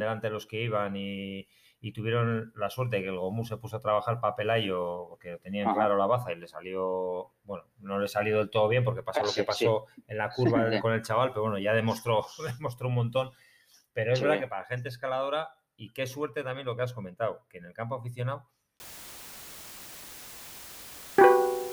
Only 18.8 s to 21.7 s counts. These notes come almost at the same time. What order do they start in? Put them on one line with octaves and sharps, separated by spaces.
G4 F#4 B4